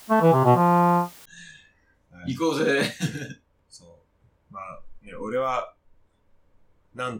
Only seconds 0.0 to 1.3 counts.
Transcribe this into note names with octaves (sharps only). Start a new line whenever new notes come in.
A3
E3
C3
B2
F3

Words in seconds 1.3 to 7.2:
行こうぜ。そう。まあ、ね、俺は、なん。